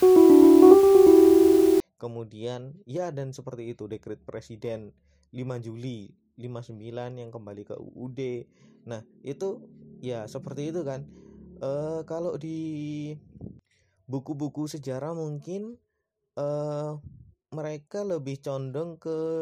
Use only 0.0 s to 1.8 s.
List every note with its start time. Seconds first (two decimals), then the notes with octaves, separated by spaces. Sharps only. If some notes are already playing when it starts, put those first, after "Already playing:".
0.02 F#4
0.16 E4
0.30 D4
0.43 E4
0.62 F#4
0.71 G4
0.83 G4
0.95 F#4
1.06 E4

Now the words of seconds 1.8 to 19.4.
kemudian ya dan seperti itu dekret presiden 5 Juli 59 yang kembali ke UUD. Nah, itu ya seperti itu kan. Uh, kalau di buku-buku sejarah mungkin uh, mereka lebih condong ke